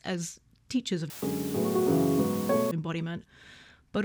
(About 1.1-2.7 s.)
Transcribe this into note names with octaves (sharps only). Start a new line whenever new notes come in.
F#2 D3 G#3 G#4
A2 F#3 B3 G#4
F#4
F#4
F#2 C#3 E3
G#2 F#3 B3
B2 A3 C#5